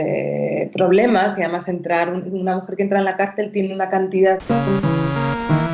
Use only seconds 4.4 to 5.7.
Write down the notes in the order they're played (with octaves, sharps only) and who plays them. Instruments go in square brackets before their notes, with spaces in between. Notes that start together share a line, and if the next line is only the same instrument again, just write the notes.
[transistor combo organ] C#3 [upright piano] A#3
[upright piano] G3
[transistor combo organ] C#3 [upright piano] E3
[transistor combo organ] A#3
[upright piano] D#3 [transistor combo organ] E3